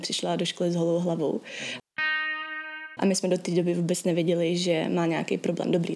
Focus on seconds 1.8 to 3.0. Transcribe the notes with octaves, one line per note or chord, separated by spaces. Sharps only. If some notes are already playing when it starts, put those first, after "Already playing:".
D#4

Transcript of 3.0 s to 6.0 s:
a my jsme do té doby vůbec nevěděli, že má nějaký problém. Dobrý,